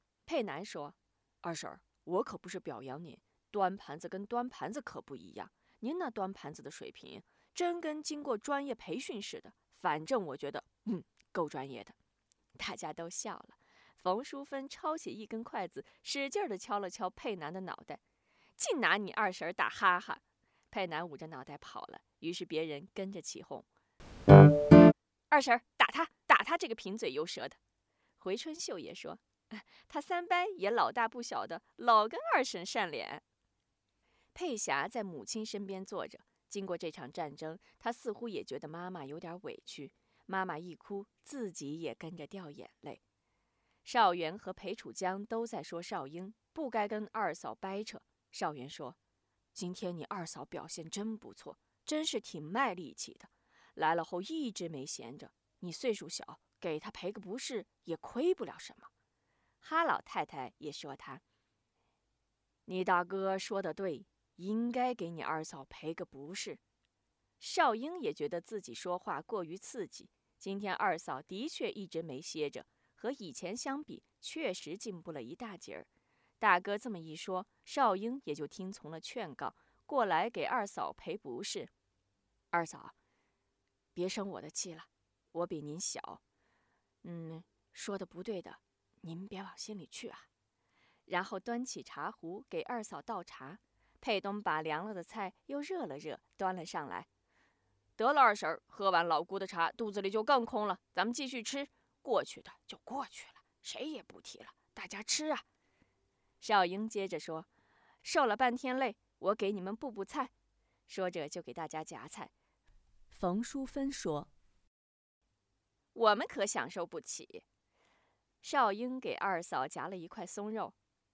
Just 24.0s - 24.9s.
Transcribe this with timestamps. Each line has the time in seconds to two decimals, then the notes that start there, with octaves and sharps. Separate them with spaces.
24.28 G2 D3
24.71 F3 A3 D4 F4